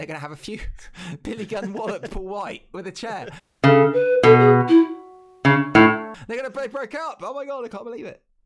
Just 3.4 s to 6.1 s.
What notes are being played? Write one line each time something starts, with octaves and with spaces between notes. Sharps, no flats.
C#3 A4
B4
B2 A4
G#4
E4
C#3
A2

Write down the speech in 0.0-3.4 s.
They're going to have a feud. Billy Gunn walloped Paul White with a chair.